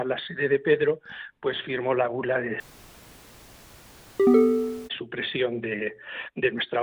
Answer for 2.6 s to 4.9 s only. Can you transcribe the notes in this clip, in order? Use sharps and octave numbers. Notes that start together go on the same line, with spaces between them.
G4
B3
A4